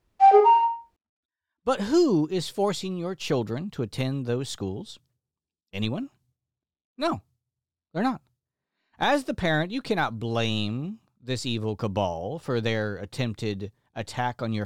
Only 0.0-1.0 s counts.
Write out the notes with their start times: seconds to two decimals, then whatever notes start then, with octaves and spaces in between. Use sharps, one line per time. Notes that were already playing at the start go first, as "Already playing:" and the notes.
0.21 G5
0.33 G#4
0.44 A#5